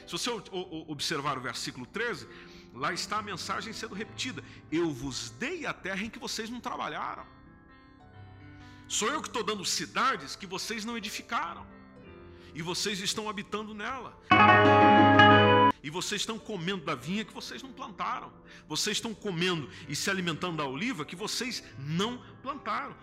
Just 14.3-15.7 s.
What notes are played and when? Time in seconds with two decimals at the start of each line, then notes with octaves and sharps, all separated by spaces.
14.31 G#2 F#4
14.39 G#4
14.48 G#3 F#4
14.57 G#4
14.65 C#4
14.81 G#2
14.97 G#2
15.14 G#3 G#4
15.31 C#4 B4